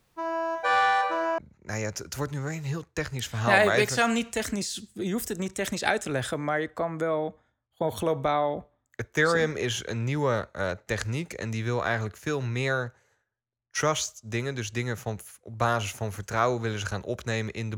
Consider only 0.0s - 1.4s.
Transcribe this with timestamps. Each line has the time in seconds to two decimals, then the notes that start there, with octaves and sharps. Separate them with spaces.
0.17 E4
0.63 B4 D5 G5
1.10 E4